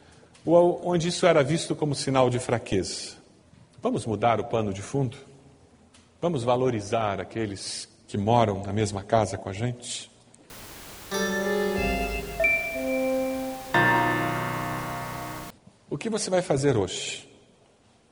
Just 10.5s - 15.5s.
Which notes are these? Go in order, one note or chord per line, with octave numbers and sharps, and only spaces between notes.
F#3 G3 A4
G#4
G#1 C3 F5 E7
E5 D7
C4
B1 D#3 F4 A#5 G6 A6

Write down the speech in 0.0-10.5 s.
ou onde isso era visto como sinal de fraqueza? Vamos mudar o pano de fundo? Vamos valorizar aqueles que moram na mesma casa com a gente?